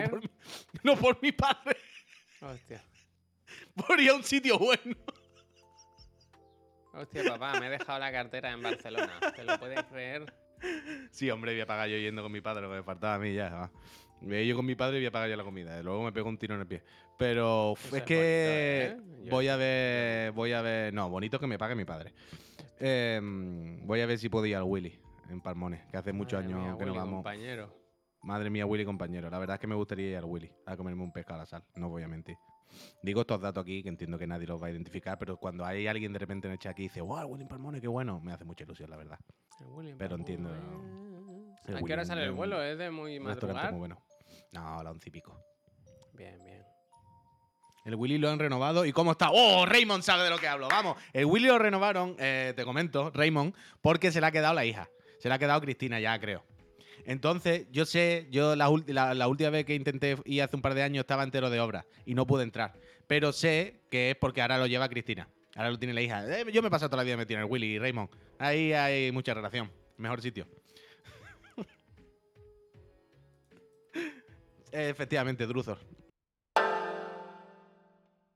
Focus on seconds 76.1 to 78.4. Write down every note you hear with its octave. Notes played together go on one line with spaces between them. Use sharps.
F3 G3 A3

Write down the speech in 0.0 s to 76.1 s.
No por, mi- no por mi padre, Hostia. por ir a un sitio bueno. Hostia, papá, me he dejado la cartera en Barcelona. ¿Te lo puedes creer? Sí, hombre, voy a pagar yo yendo con mi padre, lo que me faltaba a mí ya. va. Voy a ir yo con mi padre y voy a pagar yo la comida. Luego me pego un tiro en el pie. Pero uf, es es que bonito, ¿eh? Voy a ver, voy a ver. No, bonito que me pague mi padre. Eh, voy a ver si puedo ir al Willy en Palmones, que hace muchos años mía, que no Willy, vamos. compañero. Madre mía, Willy compañero. La verdad es que me gustaría ir al Willy a comerme un pescado a la sal. No voy a mentir. Digo estos datos aquí que entiendo que nadie los va a identificar, pero cuando hay alguien de repente en el chat aquí y dice, wow, Willy Palmone, qué bueno, me hace mucha ilusión, la verdad. El Pero entiendo- ¿A qué hora sale el vuelo? ¿Es de muy madrugar? muy bueno. No, la once y pico. Bien, bien. El Willy lo han renovado. ¿Y cómo está? ¡Oh! Raymond sabe de lo que hablo. Vamos. El Willy lo renovaron, eh, te comento, Raymond, porque se le ha quedado la hija. Se le ha quedado Cristina ya, creo. Entonces, yo sé, yo la, ul- la- la última vez que intenté ir hace un par de años estaba entero de obra y no pude entrar. Pero sé que es porque ahora lo lleva Cristina. Ahora lo tiene la hija. Eh, yo me he pasado toda la vida metido en el Willy y Raymond. Ahí hay mucha relación. Mejor sitio. Efectivamente, Druzor.